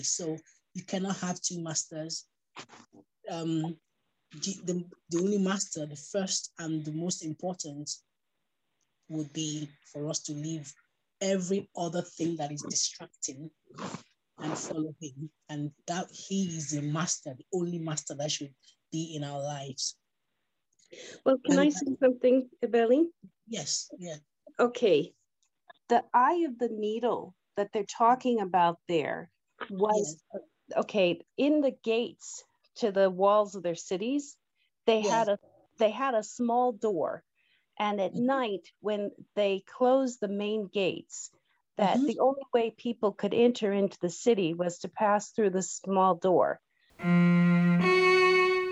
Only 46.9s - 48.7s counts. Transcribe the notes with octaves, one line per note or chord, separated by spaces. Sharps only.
F3
F#4